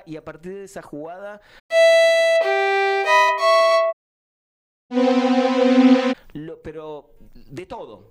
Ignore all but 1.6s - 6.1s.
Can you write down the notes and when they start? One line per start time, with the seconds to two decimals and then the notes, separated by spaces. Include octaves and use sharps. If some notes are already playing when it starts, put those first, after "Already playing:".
1.72 E5
2.43 G4
3.05 D#5 B5
3.39 E5 C#6
4.90 B3 C4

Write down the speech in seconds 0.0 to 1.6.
Y a partir de esa jugada,